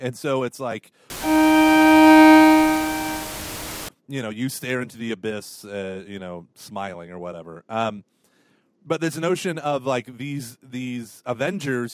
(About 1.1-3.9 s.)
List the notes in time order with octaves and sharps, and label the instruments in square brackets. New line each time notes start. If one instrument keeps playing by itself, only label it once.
[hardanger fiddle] D#4 G5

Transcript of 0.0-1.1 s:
And so it's like,